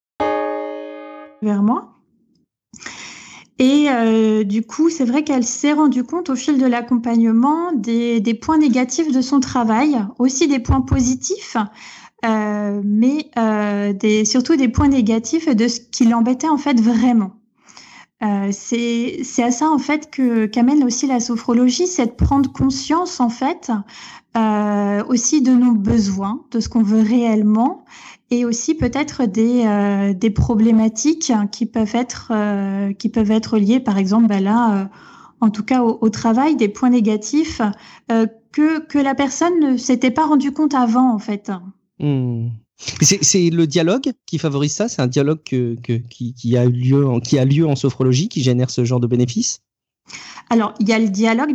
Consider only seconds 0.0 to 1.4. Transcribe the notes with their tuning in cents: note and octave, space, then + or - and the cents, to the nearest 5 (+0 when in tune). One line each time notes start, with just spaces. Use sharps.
D#4 -30 G#4 +0 C#5 +0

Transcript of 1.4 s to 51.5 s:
vers moi. Et euh, du coup, c'est vrai qu'elle s'est rendue compte au fil de l'accompagnement des, des, points négatifs de son travail, aussi des points positifs, euh, mais euh, des, surtout des points négatifs de ce qui l'embêtait en fait vraiment. Euh, c'est à ça en fait que qu'amène aussi la sophrologie, c'est de prendre conscience en fait euh, aussi de nos besoins, de ce qu'on veut réellement, et aussi peut-être des, euh, des problématiques qui peuvent être euh, qui peuvent être liées, par exemple, ben là, en tout cas au, au, travail, des points négatifs que que la personne ne s'était pas rendu compte avant en fait. Hmm. C'est le dialogue qui favorise ça? C'est un dialogue que, qui, qui, a lieu en, qui a lieu en sophrologie qui génère ce genre de bénéfices? Alors, il y a le dialogue,